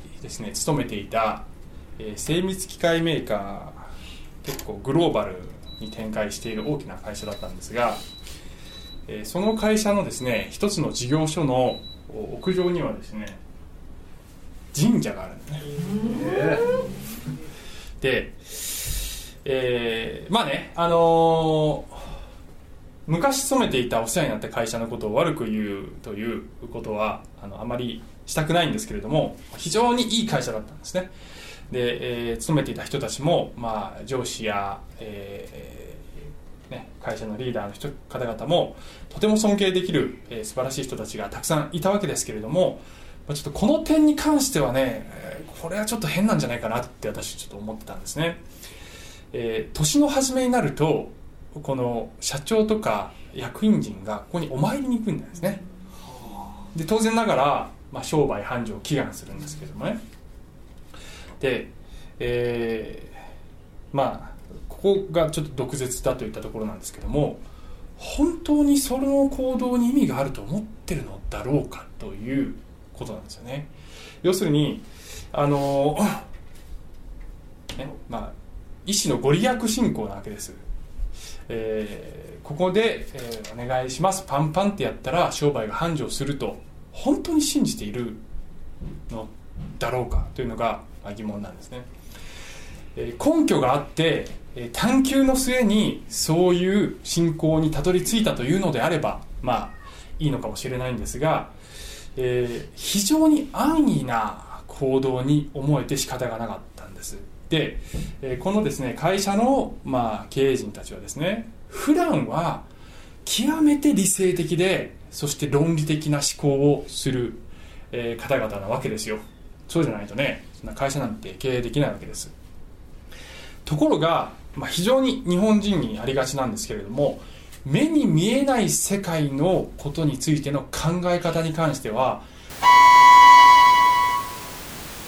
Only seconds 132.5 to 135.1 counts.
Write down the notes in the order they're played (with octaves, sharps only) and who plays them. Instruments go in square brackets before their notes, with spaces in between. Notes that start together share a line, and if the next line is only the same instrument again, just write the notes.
[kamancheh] B5 C#6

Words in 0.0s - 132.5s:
ですね勤めていた、え精密機械メーカー結構グローバルに展開している大きな会社だったんですが、えーその会社のですね一つの事業所のお屋上にはですね神社があるんですねで、えーまあねあのー昔勤めていたお世話になった会社のことを悪く言うということはあのあまりしたくないんですけれども非常にいい会社だったんですね。で、えー勤めていた人たちも、まあ、上司や、えーね、会社のリーダーの人方々もとても尊敬できる、えー素晴らしい人たちがたくさんいたわけですけれどもまあちょっとこの点に関してはね、えーこれはちょっと変なんじゃないかなって私ちょっと思ってたんですね、えー年の初めになるとこの社長とか役員陣がここにお参りに行くんですね。で当然ながら、まあ、商売繁盛を祈願するんですけどもね。で、えーまあここがちょっと毒舌だといったところなんですけども本当にその行動に意味があると思ってるのだろうかということなんですよね。要するにあのねまあ医師のご利益信仰なわけです。えーここで、えーお願いします。パンパンってやったら商売が繁盛すると本当に信じているのだろうかというのが疑問なんですね、えー根拠があって、え探求の末にそういう信仰にたどり着いたというのであればまあいいのかもしれないんですが、えー非常に安易な行動に思えて仕方がなかったんです。で、えーこのですね会社の、まあ、経営陣たちはですね普段は極めて理性的でそして論理的な思考をする、えー方々なわけですよ。そうじゃないとねそんな会社なんて経営できないわけです。ところが、まあ、非常に日本人にありがちなんですけれども目に見えない世界のことについての考え方に関しては